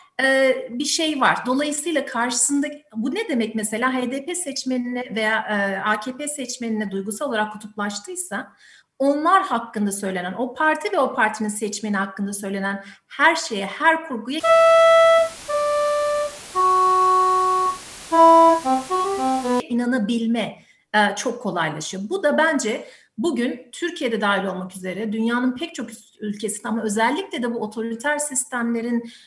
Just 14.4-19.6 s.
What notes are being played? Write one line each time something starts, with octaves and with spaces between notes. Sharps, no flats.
E5
D5
F#4
E4
C4
F#4
G4
C4
B3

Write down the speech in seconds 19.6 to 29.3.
inanabilme e, çok kolaylaşıyor. Bu da bence bugün Türkiye'de dahil olmak üzere dünyanın pek çok ülkesinde ama özellikle de bu otoriter sistemlerin,